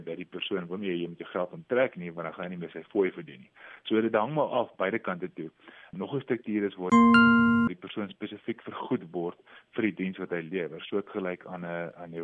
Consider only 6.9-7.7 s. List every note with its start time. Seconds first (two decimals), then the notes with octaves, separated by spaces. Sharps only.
6.92 A#3 C6
7.14 F6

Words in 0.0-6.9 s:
dat die persoon wil nie jy met jou geld onttrek nie want dan gaan hy nie meer sy fooi verdien nie. So dit hang maar af beide kante toe. Nog 'n struktuur is waar